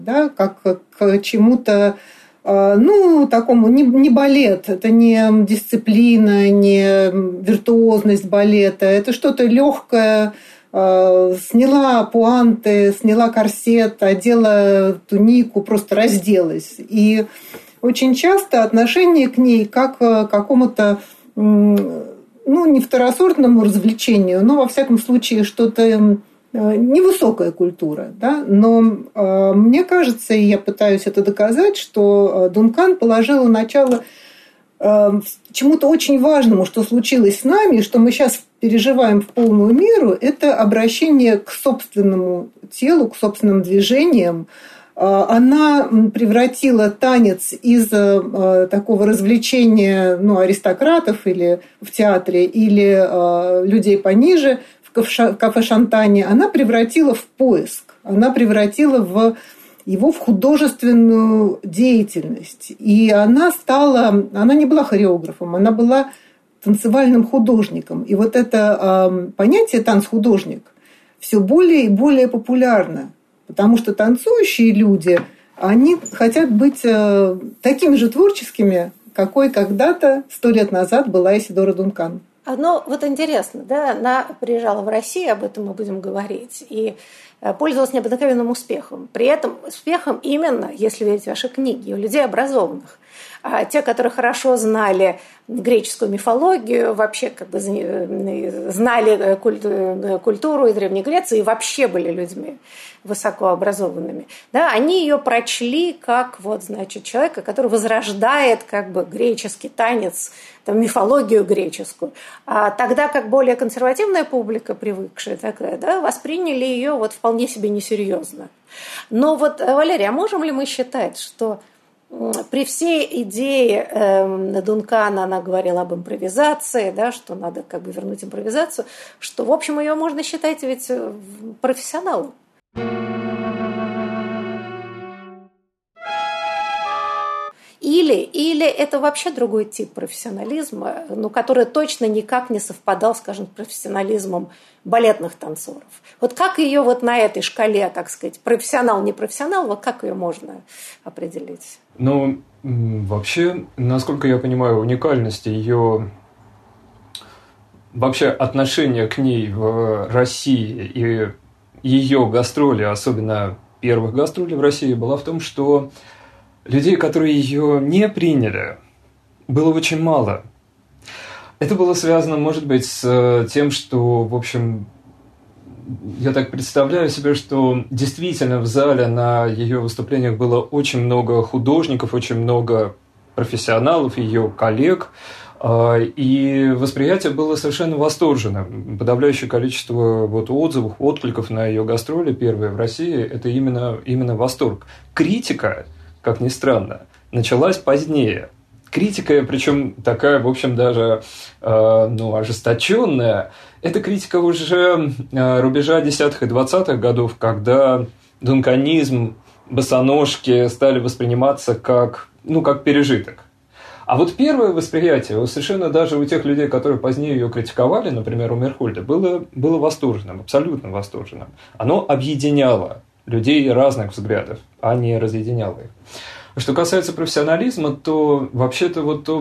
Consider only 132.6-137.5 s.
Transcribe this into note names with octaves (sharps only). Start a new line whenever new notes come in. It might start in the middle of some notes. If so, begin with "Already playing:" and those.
A#2 G3 A3 A#3 F#4
E5 F5 G#5
G#4 D5 D6